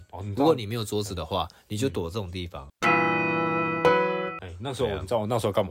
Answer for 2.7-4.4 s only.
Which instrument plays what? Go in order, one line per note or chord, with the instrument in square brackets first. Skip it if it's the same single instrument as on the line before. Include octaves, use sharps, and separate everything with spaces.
[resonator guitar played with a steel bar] G2 A#2 [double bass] E3 [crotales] E6 B6 D#7
[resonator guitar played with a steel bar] F#3 [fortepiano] B4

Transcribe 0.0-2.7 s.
哦、如果你没有桌子的话，你就躲这种地方。